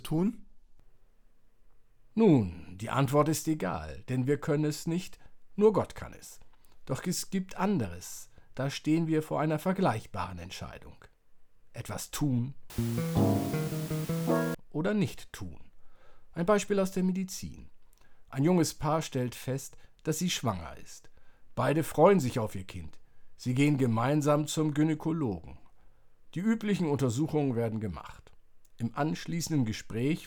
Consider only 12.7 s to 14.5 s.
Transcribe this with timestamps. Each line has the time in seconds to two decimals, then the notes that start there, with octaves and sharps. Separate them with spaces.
12.78 A#2
12.98 E3
13.15 G#2 C#3 G3 A#3 C#4 E4
13.35 G2
13.53 D#3
13.72 D#3
13.90 D#3
14.09 E3
14.27 B3 E4 A#4 C#5